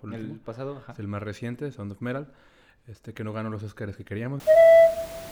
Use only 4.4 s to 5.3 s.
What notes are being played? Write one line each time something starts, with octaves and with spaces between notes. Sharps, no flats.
D#5
E5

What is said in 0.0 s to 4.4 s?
Fue el, El último. pasado, ajá. Es el más reciente, Sound of Metal. Este que no ganó los Oscars que queríamos.